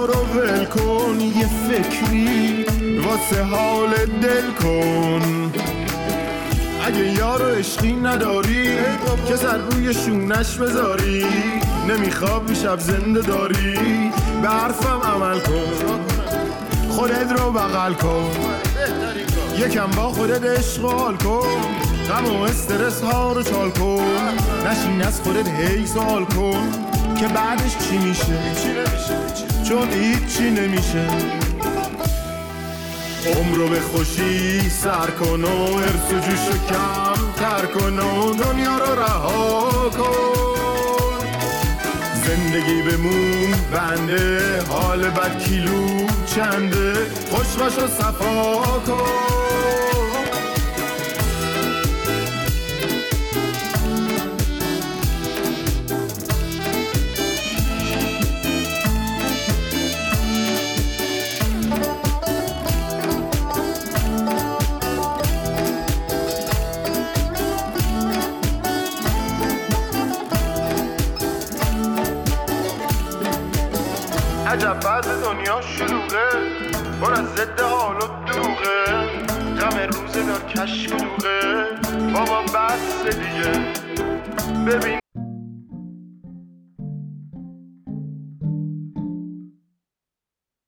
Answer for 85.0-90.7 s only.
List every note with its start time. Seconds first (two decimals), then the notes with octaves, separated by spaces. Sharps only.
85.15 A#2 G3 A#3
85.69 F3 A#3 D4
86.24 F3 C4
86.79 D3 G3 A#3
87.33 F3 C4
87.87 D3 G#3 C4
88.41 D#3 G3 D4
88.96 F3 G#3 D4